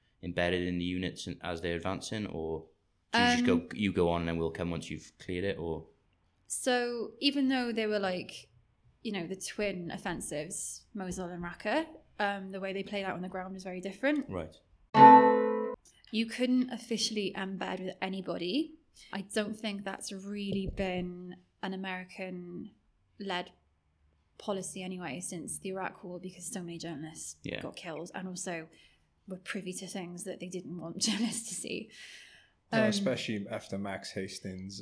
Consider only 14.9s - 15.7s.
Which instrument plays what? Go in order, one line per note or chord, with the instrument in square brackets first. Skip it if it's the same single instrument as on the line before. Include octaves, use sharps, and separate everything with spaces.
[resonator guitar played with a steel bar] A3 C4 B4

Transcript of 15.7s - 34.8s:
You couldn't officially embed with anybody. I don't think that's really been an American led policy anyway since the Iraq War because so many journalists Yeah. got killed and also were privy to things that they didn't want journalists to see. No, Um, especially after Max Hastings.